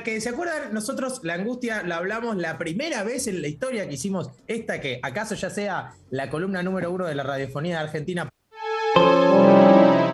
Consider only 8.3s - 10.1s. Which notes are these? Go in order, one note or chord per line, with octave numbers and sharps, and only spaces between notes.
A4 G#5
F3 C#4 C5
C3 G3 D#4 E4